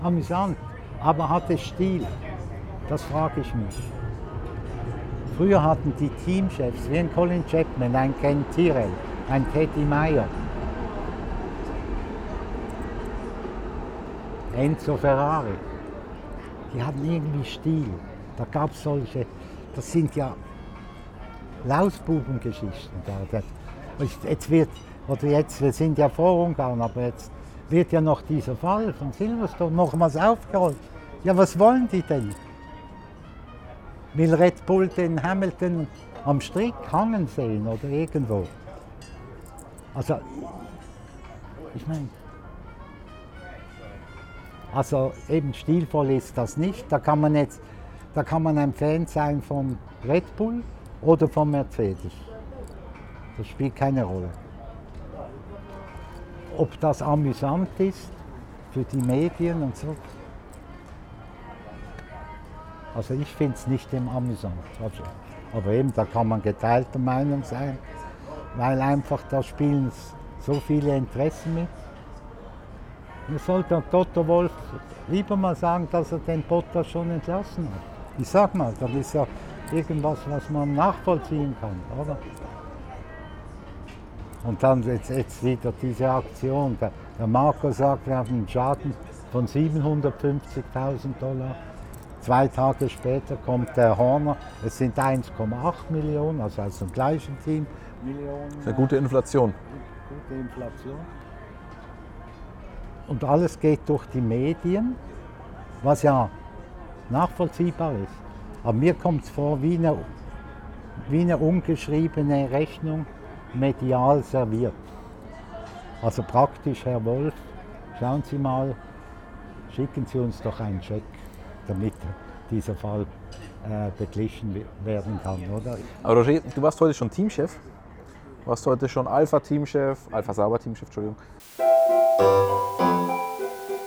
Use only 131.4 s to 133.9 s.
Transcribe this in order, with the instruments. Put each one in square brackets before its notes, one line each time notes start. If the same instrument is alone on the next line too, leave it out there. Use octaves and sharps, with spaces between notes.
[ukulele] F4 C5 E5 G5
F4 C5 E5 G5
[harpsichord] G2 [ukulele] G4 C5 F5 B5
[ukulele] G4 C5 F5 B5
[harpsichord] F2 [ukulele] A4 C5 G5 B5
[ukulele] A4 C5 G5 B5
G4 B4 F5
G4 B4 F5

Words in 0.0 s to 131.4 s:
amüsant. Aber hat es Stil? Das frage ich mich. Früher hatten die Teamchefs, wie ein Colin Chapman, ein Ken Tyrrell, ein Teddy Meyer, Enzo Ferrari. Die hatten irgendwie Stil. Da gab es solche, das sind ja Lausbubengeschichten. Da. Jetzt wird, oder jetzt, wir sind ja vor Ungarn, aber jetzt wird ja noch dieser Fall von Silverstone nochmals aufgerollt. Ja, was wollen die denn? Will Red Bull den Hamilton am Strick hangen sehen oder irgendwo? Also, ich meine, also eben stilvoll ist das nicht. Da kann man jetzt, da kann man ein Fan sein von Red Bull oder von Mercedes. Das spielt keine Rolle. Ob das amüsant ist für die Medien und so. Also ich finde es nicht immer amüsant. Also, aber eben, da kann man geteilter Meinung sein, weil einfach da spielen so viele Interessen mit. Mir sollte Toto Wolf lieber mal sagen, dass er den Bottas schon entlassen hat. Ich sag mal, das ist ja irgendwas, was man nachvollziehen kann, oder? Und dann jetzt, jetzt wieder diese Aktion. Der, der Marco sagt, wir haben einen Schaden von 750.000 Dollar. Zwei Tage später kommt der Horner, es sind 1,8 Millionen, also aus dem gleichen Team. Millionen, Das ist eine gute Inflation. gute Inflation. Und alles geht durch die Medien, was ja nachvollziehbar ist. Aber mir kommt es vor wie eine, wie eine ungeschriebene Rechnung medial serviert. Also praktisch, Herr Wolf, schauen Sie mal, schicken Sie uns doch einen Scheck, damit dieser Fall äh, beglichen we- werden kann, oder? Aber Roger, du warst heute schon Teamchef. Du warst heute schon Alpha-Teamchef, Alpha Sauber-Teamchef, Entschuldigung.